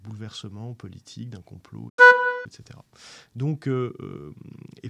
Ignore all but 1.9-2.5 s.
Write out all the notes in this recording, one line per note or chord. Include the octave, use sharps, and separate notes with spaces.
B4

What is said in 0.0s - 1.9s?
bouleversement politique, d'un complot,